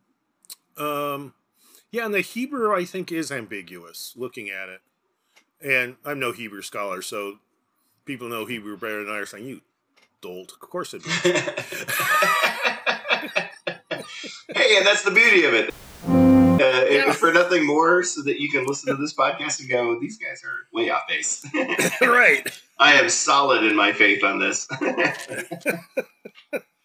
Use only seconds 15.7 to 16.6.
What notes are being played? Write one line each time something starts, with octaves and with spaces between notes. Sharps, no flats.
G2 F3 C4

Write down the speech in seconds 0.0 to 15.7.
Um yeah and the hebrew i think is ambiguous looking at it. And I'm no Hebrew scholar, so people know Hebrew better than I are saying, you dolt. Of course it hey, and that's the beauty of it.